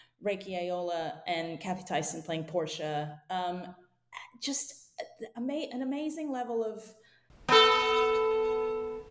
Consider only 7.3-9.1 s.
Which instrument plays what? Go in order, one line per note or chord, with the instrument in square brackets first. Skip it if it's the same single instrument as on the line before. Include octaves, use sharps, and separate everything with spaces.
[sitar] B3 A4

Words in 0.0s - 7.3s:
Rakie Ayola, and Kathy Tyson playing Portia. Um, just an amazing level of